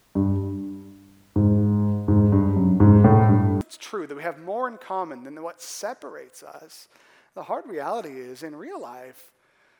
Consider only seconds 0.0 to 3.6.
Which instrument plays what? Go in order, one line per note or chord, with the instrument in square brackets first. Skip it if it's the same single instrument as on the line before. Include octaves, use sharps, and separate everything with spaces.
[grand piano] G2
G#2
G#2
G2
F#2
G#2
A2
G2